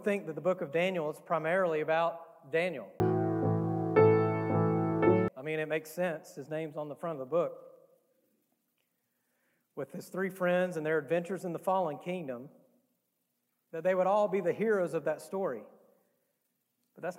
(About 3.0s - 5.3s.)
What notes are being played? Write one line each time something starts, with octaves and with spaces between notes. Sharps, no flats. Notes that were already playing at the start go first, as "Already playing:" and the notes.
Already playing: A2 E3 F#4
A2 E3
A2 E3 A4
A2 E3
A2 F#3 A4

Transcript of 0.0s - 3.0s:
think that the book of Daniel is primarily about Daniel.